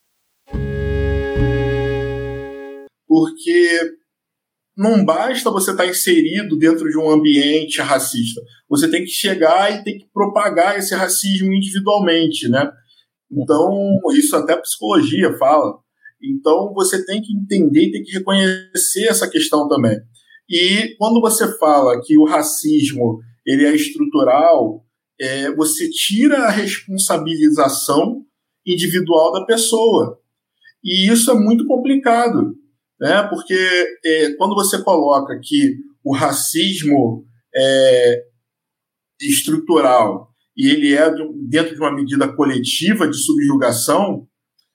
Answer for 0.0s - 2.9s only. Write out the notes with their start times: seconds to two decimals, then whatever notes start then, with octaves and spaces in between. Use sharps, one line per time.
0.53 C#2 F#2 C#4 G#4
1.36 B1 D4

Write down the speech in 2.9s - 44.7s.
Porque não basta você estar inserido dentro de um ambiente racista. Você tem que chegar e tem que propagar esse racismo individualmente, né? Então, isso até a psicologia fala. Então, você tem que entender e tem que reconhecer essa questão também. E quando você fala que o racismo ele é estrutural, é, você tira a responsabilização individual da pessoa. E isso é muito complicado, né? porque é, quando você coloca que o racismo é estrutural e ele é dentro de uma medida coletiva de subjugação,